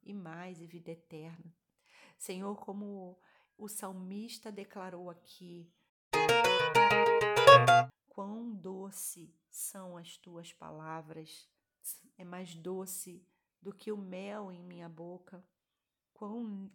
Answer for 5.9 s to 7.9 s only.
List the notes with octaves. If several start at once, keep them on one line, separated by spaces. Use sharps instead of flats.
D#3 G#4
A#3 A#4
F#3 B4
D#3
G#3 A#4
G#3
G#3
G#3
A#3 B4
C#5
B2
B2 F5